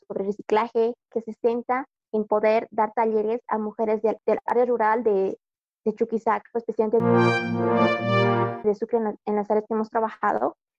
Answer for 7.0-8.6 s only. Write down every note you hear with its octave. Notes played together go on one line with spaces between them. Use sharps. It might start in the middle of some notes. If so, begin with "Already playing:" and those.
Already playing: A#2 F3 A#3
G5
A2 F3 A#3
D5
A#2 G3 A#3 D5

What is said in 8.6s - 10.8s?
de Sucre en, las áreas que hemos trabajado,